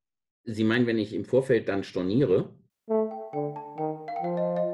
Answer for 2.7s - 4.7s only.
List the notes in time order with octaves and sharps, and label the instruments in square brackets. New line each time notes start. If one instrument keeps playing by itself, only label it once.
[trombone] A3
[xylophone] G5
[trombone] D3 [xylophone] G5
[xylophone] A5
[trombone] D#3 [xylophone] G5
[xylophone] F5
G5
[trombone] F3 [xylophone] F5
[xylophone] D#5
D#5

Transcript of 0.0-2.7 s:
Sie meinen, wenn ich im Vorfeld dann storniere?